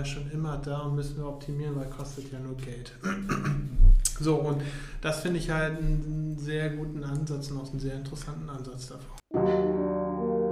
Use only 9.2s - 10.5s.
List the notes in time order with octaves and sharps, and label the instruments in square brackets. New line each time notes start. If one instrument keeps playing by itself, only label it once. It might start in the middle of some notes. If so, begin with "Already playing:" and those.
[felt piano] D#2 D#3 F#3 [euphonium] D#4
[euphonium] D4
A#3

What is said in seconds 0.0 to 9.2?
schon immer da und müssen wir optimieren, weil kostet ja nur Geld. So, und das finde ich halt einen sehr guten Ansatz und auch einen sehr interessanten Ansatz davon.